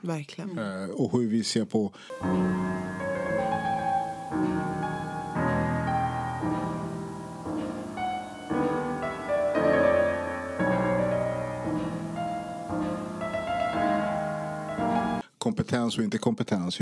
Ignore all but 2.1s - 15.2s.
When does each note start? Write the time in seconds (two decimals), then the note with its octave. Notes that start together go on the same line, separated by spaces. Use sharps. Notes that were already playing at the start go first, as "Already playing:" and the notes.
Already playing: C5
2.20 G#1 F#2 D3 F#3
3.00 C#5
3.15 C5
3.26 A2 E3 A3 C#5
3.38 G5
3.52 G#5
3.65 G5
3.79 G5
4.31 E1 D#2 D#3 F#3
4.83 G#5
5.35 E2 B2 G#3 C#4
5.87 G5
6.40 A#1 G#2 E3 G3
7.45 A#1 G#2 F3 A#3
7.97 F#5
8.49 D#2 D3 G3 B3
9.02 E5
9.29 D5
9.54 F2 D3 F3 A3 C4 D#5
9.64 D5
9.73 C#5
9.83 D5
10.59 B1 B2 G3 C#5
10.72 C5
10.86 C#5
10.98 D5
11.11 D#5
11.64 A#1 G#2 E3
12.16 F5
12.69 A#1 G#2 F3
13.21 E5
13.34 E5
13.47 F5
13.60 E5
13.73 D#2 D#3 G#3 F5
14.69 E5
14.78 B1 A#2 G3 A#3 F5
14.95 G#5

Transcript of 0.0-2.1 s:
Verkligen. Eh, Och hur vi ser på